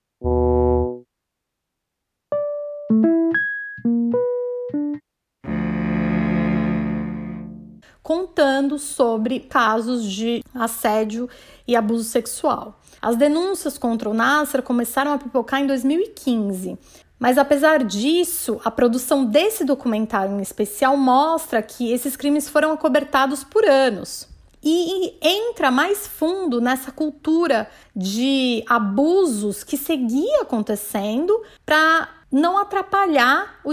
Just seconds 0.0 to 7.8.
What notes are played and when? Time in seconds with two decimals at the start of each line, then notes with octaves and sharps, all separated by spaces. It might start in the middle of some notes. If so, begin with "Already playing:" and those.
0.24 D#2 B2
2.32 D5
2.90 A3
3.04 E4
3.34 G#6
3.85 A#3
4.14 B4
4.74 D4
5.44 D2 F3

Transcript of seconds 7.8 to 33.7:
contando sobre casos de assédio e abuso sexual. As denúncias contra o Nasser começaram a pipocar em 2015, mas apesar disso, a produção desse documentário em especial mostra que esses crimes foram acobertados por anos. E entra mais fundo nessa cultura de abusos que seguia acontecendo para não atrapalhar o